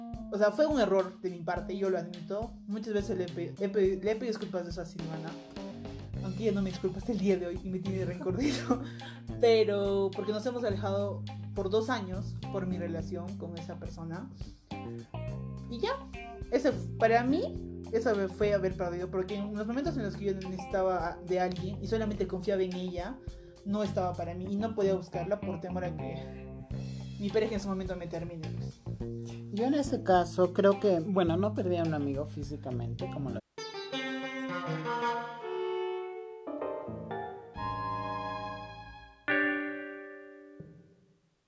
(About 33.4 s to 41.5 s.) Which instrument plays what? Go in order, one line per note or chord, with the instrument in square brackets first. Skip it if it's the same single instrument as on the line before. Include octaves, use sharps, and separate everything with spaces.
[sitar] A4
G4
C4
C4
F3
D#3
A#3
A#3
[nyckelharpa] F#4 A4
[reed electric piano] C#4 D4 E4 D5 D#5
G4 A4 A#4 C5 D5 D#5
E2 A2 E4
G4 A#4 F5 F#5 G#5 A6
[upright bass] A1 [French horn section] G2 C#4 D#5 [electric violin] G#5 [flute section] A#5 C6
[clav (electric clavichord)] D4 G4 C#5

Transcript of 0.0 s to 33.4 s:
o sea, fue un error de mi parte, yo lo admito. Muchas veces le, pe- he pe- le he pedido disculpas de esa Silvana. Aunque ella no me disculpa hasta el día de hoy y me tiene rencordito. Pero porque nos hemos alejado por dos años por mi relación con esa persona. Y ya. Ese, f- para mí, eso me fue haber perdido. Porque en los momentos en los que yo necesitaba de alguien y solamente confiaba en ella, no estaba para mí. Y no podía buscarla por temor a que mi pareja en su momento me termine. pues. Yo en ese caso creo que, bueno, no perdí a un amigo físicamente, como lo